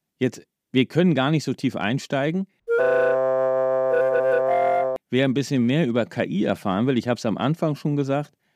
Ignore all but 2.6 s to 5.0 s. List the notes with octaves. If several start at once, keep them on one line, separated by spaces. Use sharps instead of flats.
A#4
C3 B4
B4
C5
B4
C5
B4
F5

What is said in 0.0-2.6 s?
jetzt, wir können gar nicht so tief einsteigen.